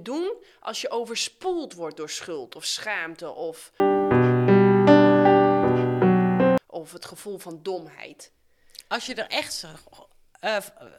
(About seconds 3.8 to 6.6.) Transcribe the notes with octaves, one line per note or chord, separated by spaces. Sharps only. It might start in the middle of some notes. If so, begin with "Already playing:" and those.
Already playing: G3 D4 G4
B2
G3
D4
G4
B2
F#3
C4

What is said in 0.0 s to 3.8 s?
doen als je overspoeld wordt door schuld of schaamte of,